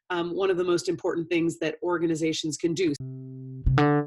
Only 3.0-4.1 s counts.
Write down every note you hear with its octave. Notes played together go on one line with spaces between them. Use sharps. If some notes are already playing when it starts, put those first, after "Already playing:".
Already playing: C3
C3
D3